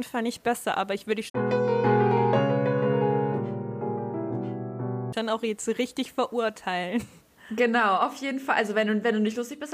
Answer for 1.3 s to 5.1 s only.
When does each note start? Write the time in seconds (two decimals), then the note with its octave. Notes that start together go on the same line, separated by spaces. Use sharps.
1.34 B2 G#3 B4
1.51 B4
1.68 A#4
1.84 B2 G#3 G#4
2.00 G4
2.11 A#4
2.17 G#4
2.33 C#3 G#3 C#5
2.50 B4
2.66 B4
2.82 C#3 G#3 B4
2.92 A#4
3.01 G#4
3.11 A#4
3.32 A#2 G3
3.81 A#2 G3 G#4
3.97 G4
4.14 E4
4.30 B2 G3
4.79 B2 G3